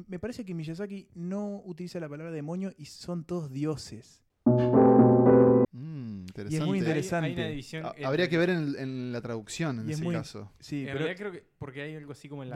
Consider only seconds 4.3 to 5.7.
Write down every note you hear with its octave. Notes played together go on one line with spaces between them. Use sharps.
B2
A3 C4 G4 B4
B2
A3 C4 G4 B4